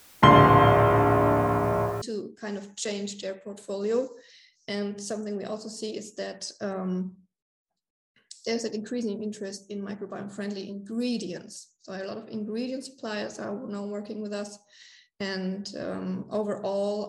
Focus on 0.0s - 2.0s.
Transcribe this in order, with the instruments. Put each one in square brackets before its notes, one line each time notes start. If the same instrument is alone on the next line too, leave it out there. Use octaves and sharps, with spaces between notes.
[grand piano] D1 A#1 C6 G7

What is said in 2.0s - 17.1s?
to kind of change their portfolio. And something we also see is that um, there's an increasing interest in microbiome friendly ingredients. So a lot of ingredient suppliers are now working with us. And um, overall,